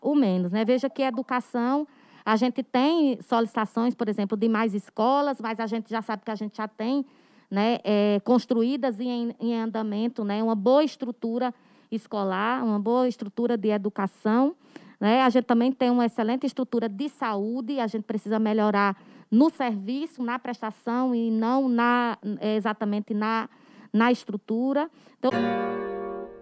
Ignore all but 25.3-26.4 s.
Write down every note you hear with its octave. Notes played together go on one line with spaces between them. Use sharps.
G3 A#3 F4 F#4 C#5 D5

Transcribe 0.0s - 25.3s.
o menos. Né? Veja que educação, a gente tem solicitações, por exemplo, de mais escolas, mas a gente já sabe que a gente já tem né, é, construídas e em, em andamento né, uma boa estrutura escolar, uma boa estrutura de educação. Né? A gente também tem uma excelente estrutura de saúde, a gente precisa melhorar no serviço, na prestação e não na, é, exatamente na, na estrutura. Então,